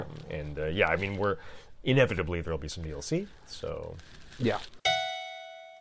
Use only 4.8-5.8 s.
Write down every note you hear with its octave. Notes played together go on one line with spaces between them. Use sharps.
E5 F#5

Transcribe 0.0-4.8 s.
Um, and uh, yeah, I mean, we're inevitably there'll be some DLC. So, yeah.